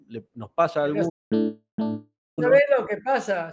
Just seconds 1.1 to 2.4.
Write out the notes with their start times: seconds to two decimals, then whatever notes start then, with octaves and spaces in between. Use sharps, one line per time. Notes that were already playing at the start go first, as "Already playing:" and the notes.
1.32 A2 A3 D4
1.78 A2 A3 D4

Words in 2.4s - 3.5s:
¿Sabés lo que pasa?